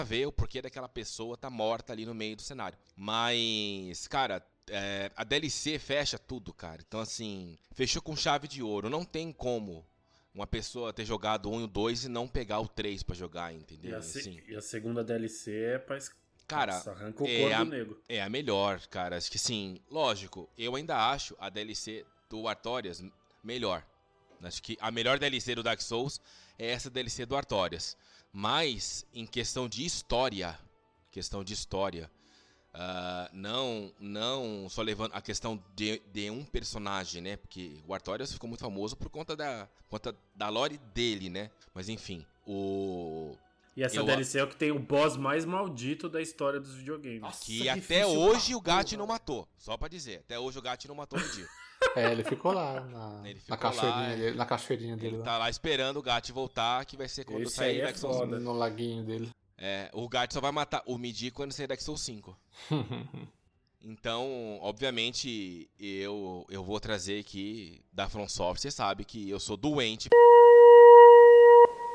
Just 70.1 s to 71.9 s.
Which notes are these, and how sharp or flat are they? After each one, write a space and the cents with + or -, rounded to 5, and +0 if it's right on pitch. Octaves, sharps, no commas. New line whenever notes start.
A#4 +35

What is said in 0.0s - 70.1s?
a ver o porquê daquela pessoa tá morta ali no meio do cenário. Mas, cara, é, a DLC fecha tudo, cara. Então, assim, fechou com chave de ouro. Não tem como uma pessoa ter jogado 1 e o 2 e não pegar o 3 pra jogar, E entendeu? a, se- Assim, e a segunda DLC é pra. cara, Nossa, arranca o é corpo a- do nego. é a melhor, cara. Acho que sim. Lógico, eu ainda acho a DLC do Artorias melhor. Acho que a melhor DLC do Dark Souls é essa DLC do Artorias. Mas, em questão de história, questão de história, ah, não, não só levando a questão de, de um personagem, né? Porque o Artorias ficou muito famoso por conta da, conta da lore dele, né? Mas enfim, o E essa Eu- DLC é o que tem o boss mais maldito da história dos videogames. Nossa, que até hoje o Gat não matou. Só pra dizer, até hoje o Gat não matou no dia. É, ele ficou lá na, Ele na ficou cachoeirinha lá, dele, na cachoeirinha dele Ele lá. tá lá esperando o Gat voltar, que vai ser quando Esse sair é foda. No laguinho dele. É, o Gat só vai matar o Midi quando sair Dark Souls 5. Então, obviamente, eu, eu vou trazer aqui da From Software. Você sabe que eu sou doente